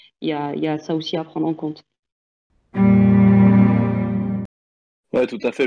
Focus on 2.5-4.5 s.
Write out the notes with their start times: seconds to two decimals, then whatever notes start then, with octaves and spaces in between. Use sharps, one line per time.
2.74 F2 A#2 G3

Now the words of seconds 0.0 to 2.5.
il y, a, y, a, ça aussi à prendre en compte.